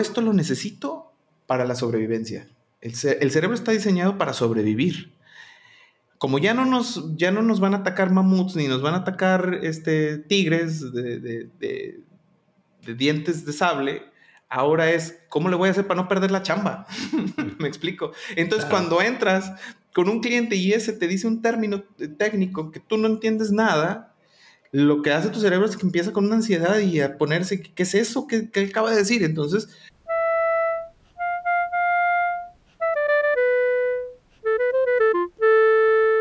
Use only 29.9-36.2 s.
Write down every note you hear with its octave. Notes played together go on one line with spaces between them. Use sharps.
E5
F5
F5
F5
E5
D5
D5
D5
B4
A4
B4
C5
B4
A4
F4
A4